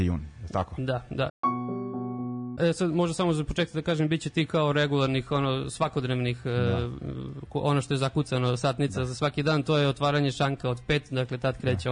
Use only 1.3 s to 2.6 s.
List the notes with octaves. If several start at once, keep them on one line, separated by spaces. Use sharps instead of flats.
B2 C#6
G3
B2
B2